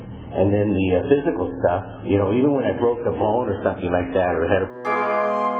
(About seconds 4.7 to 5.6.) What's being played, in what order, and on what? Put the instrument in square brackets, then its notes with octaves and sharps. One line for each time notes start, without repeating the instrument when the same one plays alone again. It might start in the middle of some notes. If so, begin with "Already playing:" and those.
Already playing: [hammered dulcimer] B2
[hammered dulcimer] G#3 B3 F4 G#4 [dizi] D6
[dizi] C6
D6
C6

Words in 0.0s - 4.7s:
and then the uh, physical stuff. You know, even when I broke a bone or something like that, or had a